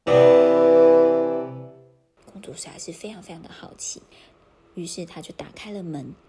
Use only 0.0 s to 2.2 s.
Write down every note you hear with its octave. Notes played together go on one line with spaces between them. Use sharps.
C3 E3 B3 D4